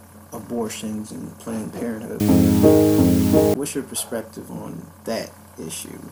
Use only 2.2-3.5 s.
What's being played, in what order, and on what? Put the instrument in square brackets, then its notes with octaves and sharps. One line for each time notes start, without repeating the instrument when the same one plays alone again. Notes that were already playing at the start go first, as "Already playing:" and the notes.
Already playing: [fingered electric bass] G#2
[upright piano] F2
D#3 G#3
F2
D#3 G#3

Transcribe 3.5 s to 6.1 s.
What's your perspective on that issue?